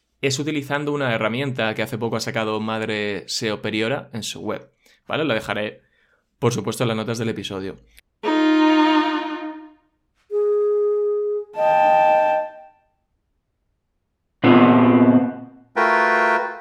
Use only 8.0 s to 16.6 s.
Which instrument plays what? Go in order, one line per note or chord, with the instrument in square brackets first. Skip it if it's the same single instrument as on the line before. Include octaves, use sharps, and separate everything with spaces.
[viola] D#4 F4
[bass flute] G#4
[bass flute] D#5 [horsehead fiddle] G5 A5
[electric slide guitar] A#2 B3 C4
[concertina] A3 F4 F#4 A#4 B4 G5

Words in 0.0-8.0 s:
es utilizando una herramienta que hace poco ha sacado Madre SEO Periora en su web. ¿Vale? La dejaré, por supuesto, en las notas del episodio.